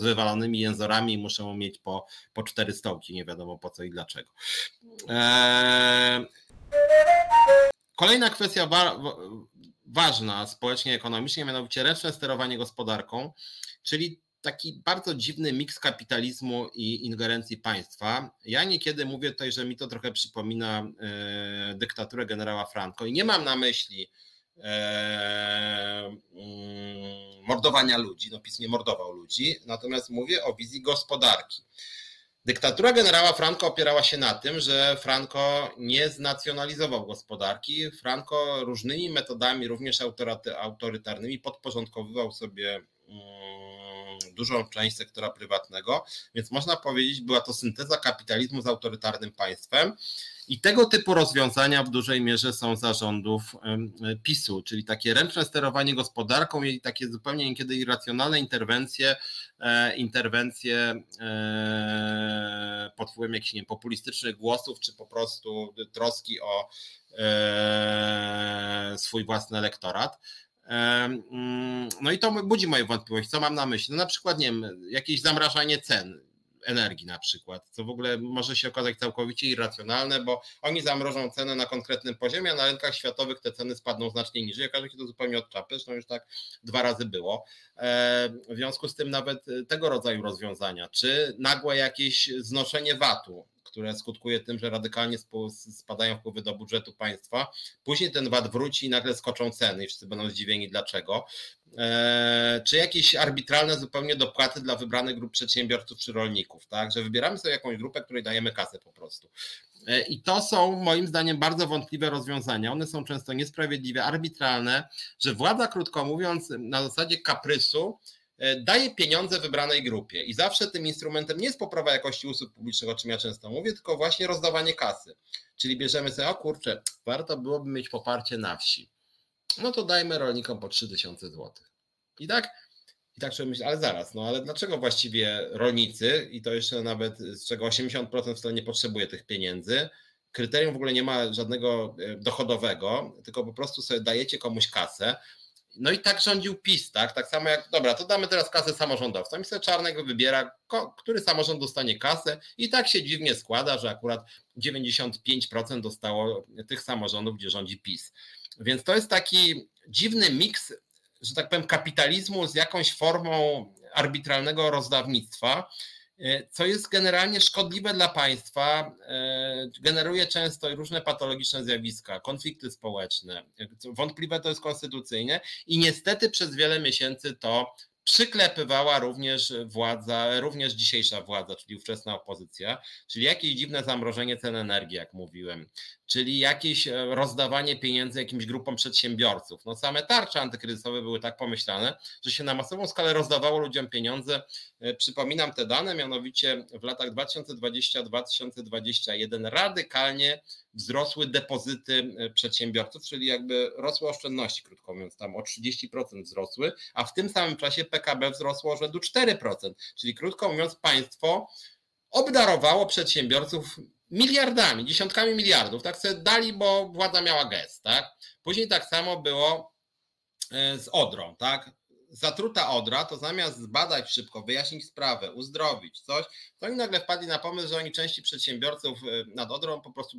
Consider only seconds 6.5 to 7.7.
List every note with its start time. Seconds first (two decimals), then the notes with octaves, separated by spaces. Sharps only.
6.73 D5
6.88 D#5
7.07 F5
7.31 A#5
7.48 C#5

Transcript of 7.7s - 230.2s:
kolejna kwestia ważna społecznie, ekonomicznie, mianowicie ręczne sterowanie gospodarką, czyli taki bardzo dziwny miks kapitalizmu i ingerencji państwa. Ja niekiedy mówię tutaj, że mi to trochę przypomina e, dyktaturę generała Franco i nie mam na myśli e, mm, mordowania ludzi, no PiS nie mordował ludzi, natomiast mówię o wizji gospodarki. Dyktatura generała Franco opierała się na tym, że Franco nie znacjonalizował gospodarki. Franco różnymi metodami, również autorytarnymi, podporządkowywał sobie mm, dużą część sektora prywatnego, więc można powiedzieć, była to synteza kapitalizmu z autorytarnym państwem. I tego typu rozwiązania w dużej mierze są zarządów PiSu, czyli takie ręczne sterowanie gospodarką i takie zupełnie niekiedy irracjonalne interwencje, e, interwencje e, pod wpływem jakichś nie, populistycznych głosów, czy po prostu troski o e, swój własny elektorat. Mm, no i to budzi moje wątpliwości. Co mam na myśli? No na przykład, nie wiem, jakieś zamrażanie cen energii na przykład, co w ogóle może się okazać całkowicie irracjonalne, bo oni zamrożą cenę na konkretnym poziomie, a na rynkach światowych te ceny spadną znacznie niżej. Okaże się to zupełnie od czapy, zresztą już tak dwa razy było. E, w związku z tym nawet tego rodzaju rozwiązania, czy nagłe jakieś znoszenie VAT-u, które skutkuje tym, że radykalnie spadają wpływy do budżetu państwa. Później ten VAT wróci i nagle skoczą ceny i wszyscy będą zdziwieni dlaczego. Eee, czy jakieś arbitralne zupełnie dopłaty dla wybranych grup przedsiębiorców czy rolników, tak? Że wybieramy sobie jakąś grupę, której dajemy kasę po prostu. Eee, I to są moim zdaniem bardzo wątpliwe rozwiązania. One są często niesprawiedliwe, arbitralne, że władza, krótko mówiąc, na zasadzie kaprysu, E, daje pieniądze wybranej grupie i zawsze tym instrumentem nie jest poprawa jakości usług publicznych, o czym ja często mówię, tylko właśnie rozdawanie kasy. Czyli bierzemy sobie, o kurczę, warto byłoby mieć poparcie na wsi. No to dajmy rolnikom po 3000 zł. I tak, i tak trzeba myśleć, ale zaraz, no ale dlaczego właściwie rolnicy, i to jeszcze nawet z czego 80% wcale nie potrzebuje tych pieniędzy, kryterium w ogóle nie ma żadnego e, dochodowego, tylko po prostu sobie dajecie komuś kasę, no i tak rządził PiS, tak? Tak samo jak, dobra, to damy teraz kasę samorządowcom i sobie Czarnek wybiera, który samorząd dostanie kasę i tak się dziwnie składa, że akurat 95% dostało tych samorządów, gdzie rządzi PiS. Więc to jest taki dziwny miks, że tak powiem, kapitalizmu z jakąś formą arbitralnego rozdawnictwa. Co jest generalnie szkodliwe dla państwa, generuje często różne patologiczne zjawiska, konflikty społeczne. Wątpliwe to jest konstytucyjnie i niestety przez wiele miesięcy to przyklepywała również władza, również dzisiejsza władza, czyli ówczesna opozycja, czyli jakieś dziwne zamrożenie cen energii, jak mówiłem, czyli jakieś e, rozdawanie pieniędzy jakimś grupom przedsiębiorców. No same tarcze antykryzysowe były tak pomyślane, że się na masową skalę rozdawało ludziom pieniądze. E, przypominam te dane, mianowicie w latach 2020-2021 radykalnie wzrosły depozyty e, przedsiębiorców, czyli jakby rosły oszczędności, krótko mówiąc, tam o 30% wzrosły, a w tym samym czasie PKB wzrosło rzędu 4%, czyli krótko mówiąc państwo obdarowało przedsiębiorców miliardami, dziesiątkami miliardów, tak sobie dali, bo władza miała gest, tak? Później tak samo było e, z Odrą, tak? Zatruta Odra, to zamiast zbadać szybko, wyjaśnić sprawę, uzdrowić coś, to oni nagle wpadli na pomysł, że oni części przedsiębiorców e, nad Odrą po prostu